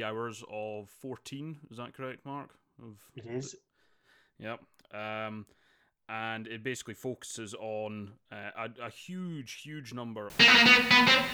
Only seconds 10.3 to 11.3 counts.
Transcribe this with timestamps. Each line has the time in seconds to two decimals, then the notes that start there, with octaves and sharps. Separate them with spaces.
10.40 A#3
10.48 B3
10.55 A#3
10.66 B3
10.91 B3
11.08 C4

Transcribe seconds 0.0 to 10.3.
hours of 14. Is that correct, Mark? Of it is. Yep. Um, and it basically focuses on uh, a, a, huge, huge number